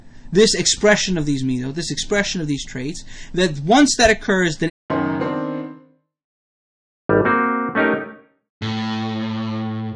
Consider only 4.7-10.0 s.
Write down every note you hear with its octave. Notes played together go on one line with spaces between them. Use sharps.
C#2 F#2 D#3 B3 C#4 C6
D#3 B3 C4 D4
G#1 G3
A#3 C4 F#4
A3 C#4 D#4 G4 A#4
A2